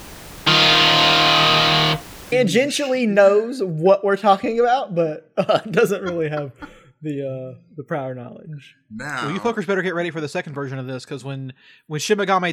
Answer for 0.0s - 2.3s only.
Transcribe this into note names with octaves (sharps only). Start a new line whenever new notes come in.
D#3 F4